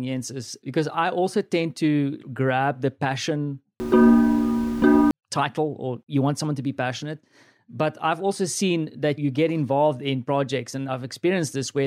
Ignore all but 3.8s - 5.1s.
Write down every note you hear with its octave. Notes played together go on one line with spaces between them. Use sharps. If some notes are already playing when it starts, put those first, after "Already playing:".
Already playing: A#3 D4 F#4
A#3 D4 F#4
A#3 D4 F#4